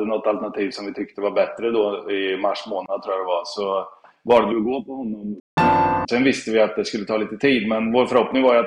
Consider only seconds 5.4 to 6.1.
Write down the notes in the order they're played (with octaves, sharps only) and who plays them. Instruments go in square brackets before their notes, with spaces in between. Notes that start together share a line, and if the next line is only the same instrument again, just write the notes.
[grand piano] G#1 F#2 F3 B3 D4 A5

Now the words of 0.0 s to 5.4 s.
något alternativ som vi tyckte var bättre då i mars månad tror jag det var, så valde vi att gå på honom.